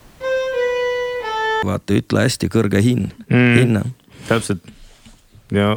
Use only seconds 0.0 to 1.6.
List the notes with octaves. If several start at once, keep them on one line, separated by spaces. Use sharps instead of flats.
C5
B4
A4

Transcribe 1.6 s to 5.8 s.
vaata, ütle hästi kõrge hind mm., hinna. täpselt ja